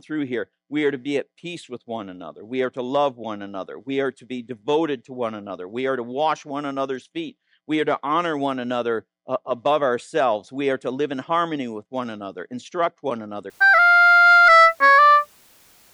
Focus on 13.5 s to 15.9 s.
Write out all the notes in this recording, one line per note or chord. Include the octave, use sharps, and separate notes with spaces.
G5
E5
F5
E5
C#5
D5